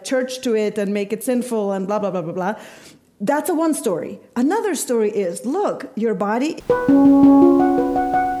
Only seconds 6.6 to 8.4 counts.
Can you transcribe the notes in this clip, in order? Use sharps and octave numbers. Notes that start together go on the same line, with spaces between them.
B4
C#4
C#4
C#4
F4
F#5
B4
F#5
F#5